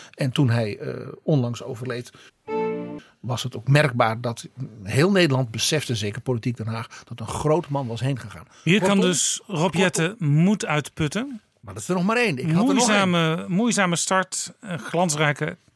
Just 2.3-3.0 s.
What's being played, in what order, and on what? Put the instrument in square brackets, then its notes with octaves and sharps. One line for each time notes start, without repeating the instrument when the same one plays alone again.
[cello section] A#2 F3 A#3 D4 A4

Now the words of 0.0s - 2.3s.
En toen hij onlangs overleed.